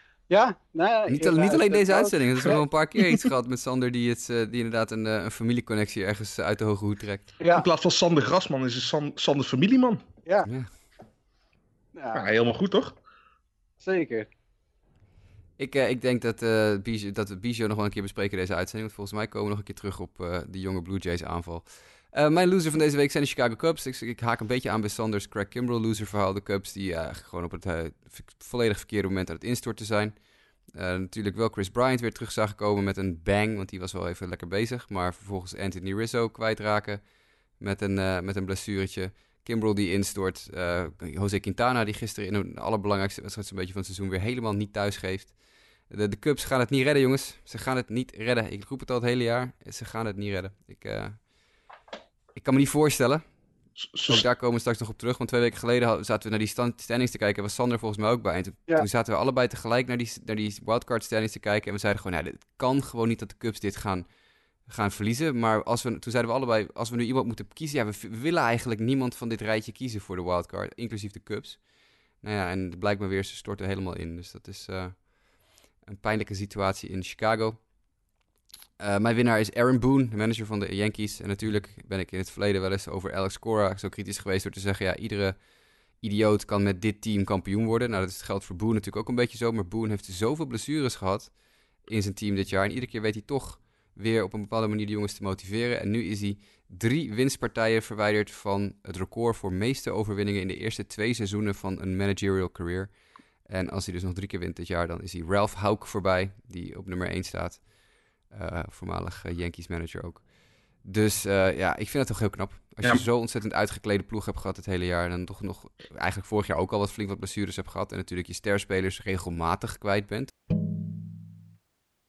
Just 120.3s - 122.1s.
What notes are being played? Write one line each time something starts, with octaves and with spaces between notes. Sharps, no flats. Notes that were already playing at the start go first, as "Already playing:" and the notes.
G#2 E3 G3 G#3